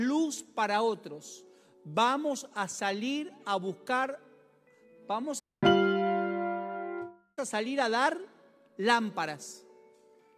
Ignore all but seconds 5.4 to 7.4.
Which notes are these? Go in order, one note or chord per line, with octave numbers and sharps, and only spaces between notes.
G3 F4 F5 F#7